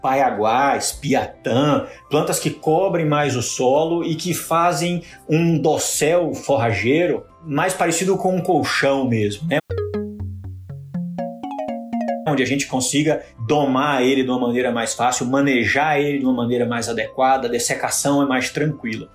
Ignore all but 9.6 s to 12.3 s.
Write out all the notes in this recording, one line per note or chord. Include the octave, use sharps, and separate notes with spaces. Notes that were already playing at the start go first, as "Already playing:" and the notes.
F#2 A#4
G#4
G#3 G#4
F#2
F#2
C#3
F3
A#3 C#5 F5
C#4 F#5
G#5
D#5 F#5
A#3 C#5 F5
A#3 F5
D#5
C#5 F5